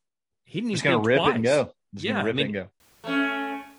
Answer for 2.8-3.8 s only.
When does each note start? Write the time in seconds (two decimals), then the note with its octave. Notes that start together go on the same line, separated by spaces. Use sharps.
3.04 A3 C#4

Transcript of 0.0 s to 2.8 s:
he didn't Just even gonna rip it and go. Just Yeah, gonna I rip mean, and go.